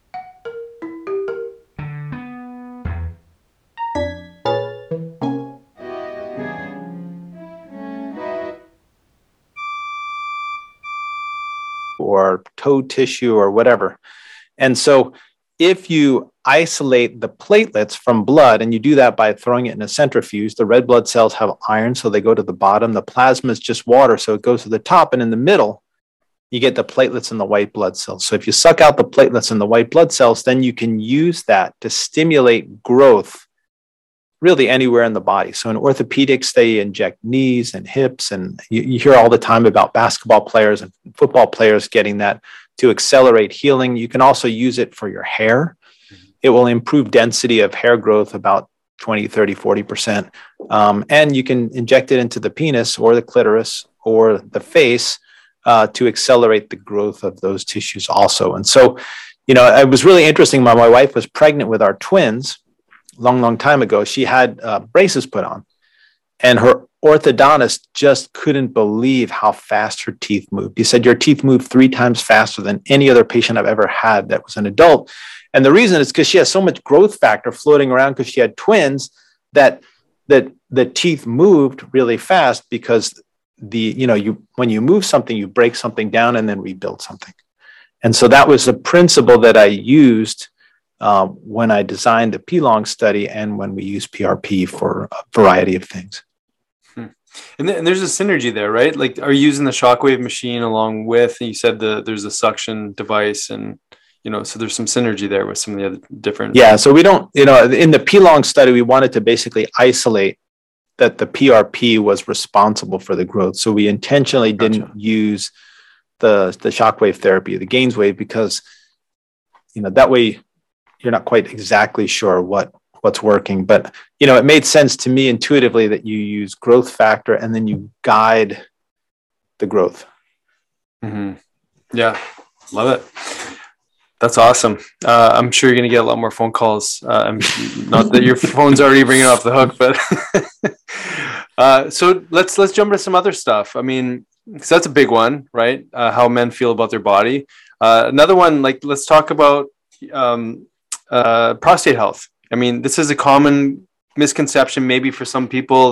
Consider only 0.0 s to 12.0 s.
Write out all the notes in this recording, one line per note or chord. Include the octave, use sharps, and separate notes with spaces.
F#5
A#4
E4
G4
A#4
D3
B3
E2
A#5
F2 D4 G#6 B6
A#2 G#4 B4 C#5 F6 A6
E3
C3 A#3 C#4 G#5
B3 E4 F#4 G4 D#5
C#3 E3 G3 B3 D4 G#4
F3
E4
G3 A3 C#4
D#4 E4 F#4 B4 D#5 E5
D6
D6